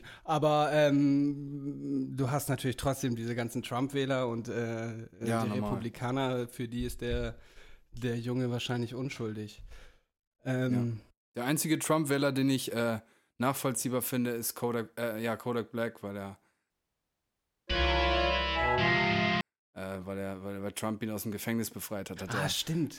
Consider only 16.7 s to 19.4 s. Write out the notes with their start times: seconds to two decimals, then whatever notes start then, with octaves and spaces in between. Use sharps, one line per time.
17.70 C2 E4 F4 B4 C#5
18.56 B2 E5 G#5
18.79 C3 F3 G#3 F4